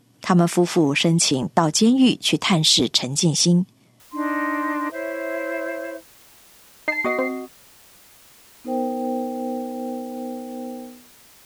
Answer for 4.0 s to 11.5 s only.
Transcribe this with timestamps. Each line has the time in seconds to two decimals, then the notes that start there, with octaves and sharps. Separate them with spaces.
4.12 D4 D#4 C6
4.92 E4 C5 C#5 E5
6.88 D#4 A5 C7
7.04 B3 F#4 D#5
7.19 C4
8.64 B3 D#4 A#4 C5 G5